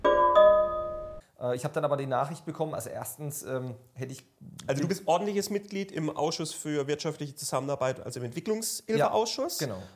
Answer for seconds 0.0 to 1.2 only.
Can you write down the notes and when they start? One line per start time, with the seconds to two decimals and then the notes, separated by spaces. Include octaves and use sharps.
0.04 F4 G#4 C5 D5 D6
0.35 D#5 D#6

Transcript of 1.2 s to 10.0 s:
Äh, ich habe dann aber die Nachricht bekommen, also erstens ähm, hätte ich... Also du bist ordentliches Mitglied im Ausschuss für wirtschaftliche Zusammenarbeit, also im Entwicklungshilfeausschuss, ja, genau.